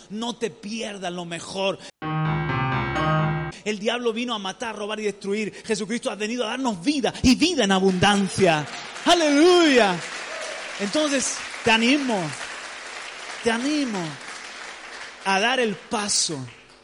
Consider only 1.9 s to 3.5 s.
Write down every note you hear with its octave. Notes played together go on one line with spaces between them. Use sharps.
D#3
C#2
C3
C#2
D#3 D#5
C#2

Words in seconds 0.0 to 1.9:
No te pierdas lo mejor.